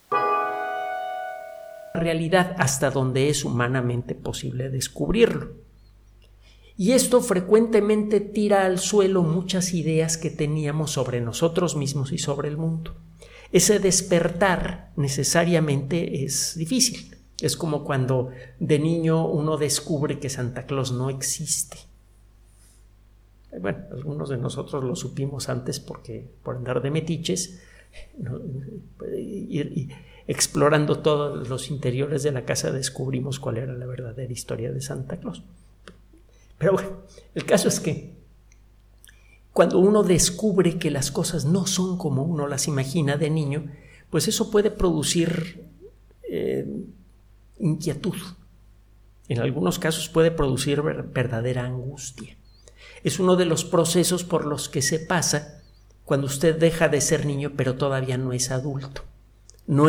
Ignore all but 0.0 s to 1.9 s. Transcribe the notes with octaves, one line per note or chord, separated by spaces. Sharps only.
G#4 B4 D#5 E5 F#5 G#5 D6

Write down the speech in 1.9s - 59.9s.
realidad hasta donde es humanamente posible descubrirlo. Y esto frecuentemente tira al suelo muchas ideas que teníamos sobre nosotros mismos y sobre el mundo. Ese despertar necesariamente es difícil. Es como cuando de niño uno descubre que Santa Claus no existe. Bueno, algunos de nosotros lo supimos antes porque por andar de metiches, ir, explorando todos los interiores de la casa descubrimos cuál era la verdadera historia de Santa Claus. Pero bueno, el caso es que cuando uno descubre que las cosas no son como uno las imagina de niño, pues eso puede producir eh, inquietud. En algunos casos puede producir verdadera angustia es uno de los procesos por los que se pasa cuando usted deja de ser niño pero todavía no es adulto. No